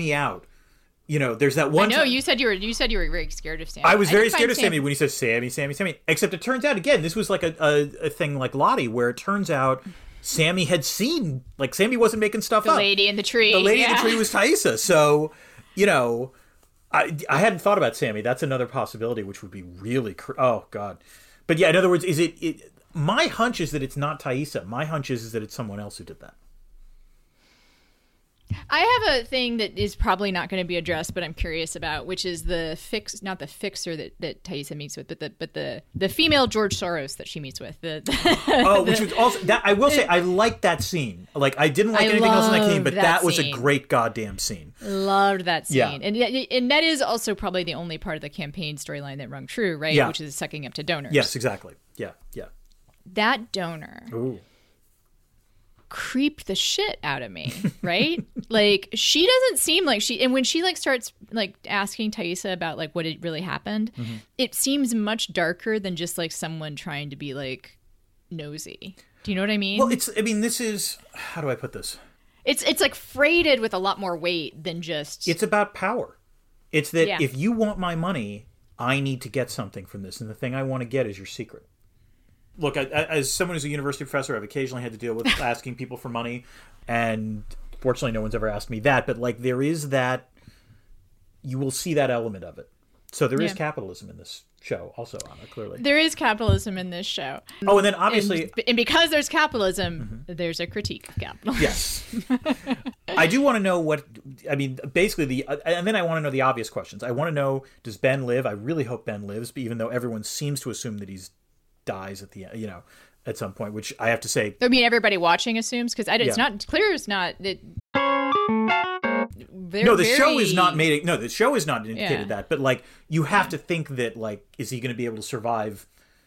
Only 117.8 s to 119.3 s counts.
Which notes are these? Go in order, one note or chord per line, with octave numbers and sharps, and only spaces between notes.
C#4 C5 C#5 B5 C#6
G#4 D6
A3
F#4 F5 A5
F#4
G#3 A#3 C5 C#5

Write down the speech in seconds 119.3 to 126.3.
no, the show is not made. No, the show is not indicated Yeah. that. But like, you have to think that like, is he going to be able to survive?